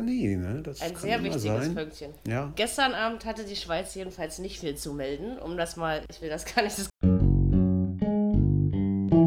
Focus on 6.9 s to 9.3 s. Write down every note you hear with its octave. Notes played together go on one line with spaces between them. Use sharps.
F#2
F#1
F#2
G#3
G1
G2
E3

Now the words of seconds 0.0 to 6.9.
nie, ne? Das ein sehr wichtiges sein. Pünktchen. Ja. Gestern Abend hatte die Schweiz jedenfalls nicht viel zu melden, um das mal, ich will das gar nicht, das